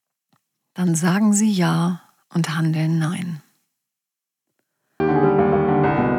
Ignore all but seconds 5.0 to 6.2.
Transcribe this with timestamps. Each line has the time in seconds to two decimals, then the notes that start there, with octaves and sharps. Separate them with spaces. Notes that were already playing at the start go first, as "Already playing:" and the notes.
Already playing: D#2 D#3 G4
5.08 D3
5.16 G#4
5.23 G3
5.39 D#2
5.53 D#2
5.68 D3
5.84 C2
5.98 B2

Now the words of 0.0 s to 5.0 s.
dann sagen sie Ja und handeln Nein.